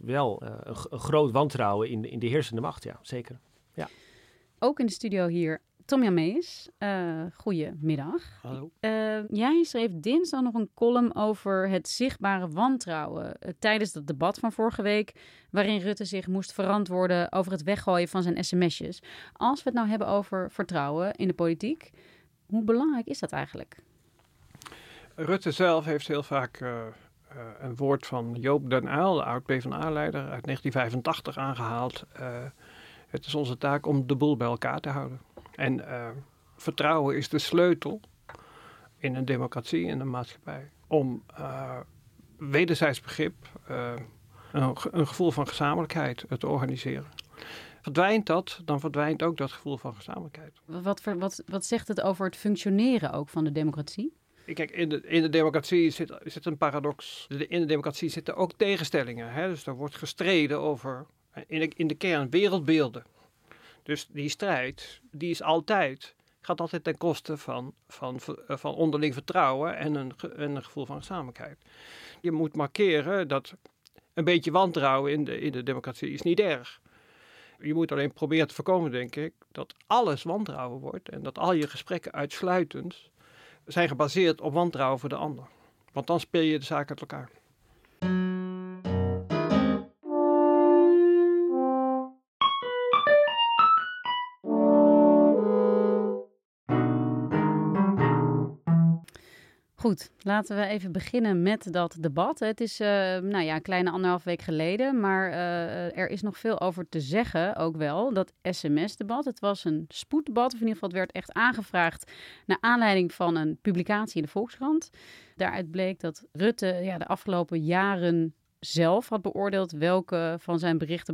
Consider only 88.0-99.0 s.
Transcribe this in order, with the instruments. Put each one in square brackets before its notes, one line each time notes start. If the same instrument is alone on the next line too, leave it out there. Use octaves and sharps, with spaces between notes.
[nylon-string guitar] F#3
F#2 B2
D#3 E4 F4 G#4 B4
D#2 G#3 C4 C#4 G4 D#5
[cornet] D4 [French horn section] F4
[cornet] C4
[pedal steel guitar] C#6
B4
D6
D5
A#5
E6
F#6
B5
[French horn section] F#3 A3 D4
G#3 G4 A4 B4
[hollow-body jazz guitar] B2 D3 D#4 F#4
D3 D#3 G#3 A#4
F#3 G3
B2 D3 D#3 G#4 A#5
E3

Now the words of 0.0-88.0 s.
wel een, een, groot wantrouwen in, in de heersende macht, ja, zeker. Ja. Ook in de studio hier Tom-Jan Mees. goedemiddag. Hallo. jij schreef dinsdag nog een column over het zichtbare wantrouwen tijdens dat debat van vorige week, waarin Rutte zich moest verantwoorden over het weggooien van zijn sms'jes. Als we het nou hebben over vertrouwen in de politiek, hoe belangrijk is dat eigenlijk? Rutte zelf heeft heel vaak uh, uh, een woord van Joop den Uyl, de oud-PVDA-leider uit 1985, aangehaald. Uh, het is onze taak om de boel bij elkaar te houden. En vertrouwen is de sleutel in een democratie, in een maatschappij, om wederzijds begrip, een, een gevoel van gezamenlijkheid te organiseren. Verdwijnt dat, dan verdwijnt ook dat gevoel van gezamenlijkheid. Wat, wat, wat zegt het over het functioneren ook van de democratie? Kijk, in de, in de democratie zit, zit een paradox. In de democratie zitten ook tegenstellingen. Hè? Dus er wordt gestreden over In de, in de kern wereldbeelden. Dus die strijd, die is altijd, gaat altijd ten koste van, van, van onderling vertrouwen en een, een gevoel van gezamenlijkheid. Je moet markeren dat een beetje wantrouwen in de, in de democratie is niet erg. Je moet alleen proberen te voorkomen, denk ik, dat alles wantrouwen wordt en dat al je gesprekken uitsluitend zijn gebaseerd op wantrouwen voor de ander. Want dan speel je de zaak uit elkaar.